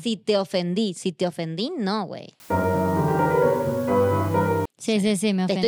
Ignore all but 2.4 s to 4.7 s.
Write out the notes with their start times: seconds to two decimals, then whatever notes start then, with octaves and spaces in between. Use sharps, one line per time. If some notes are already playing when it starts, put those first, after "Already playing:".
2.50 F#2 A#4
2.73 E3
2.96 D3 G4
3.08 G4
3.19 D3 A#4
3.30 B4
3.42 B2 C#5
3.64 B2
3.87 G2 B4
4.11 E3
4.33 G2 A#4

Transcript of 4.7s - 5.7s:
Sí, sí, sí, me Te ofendí.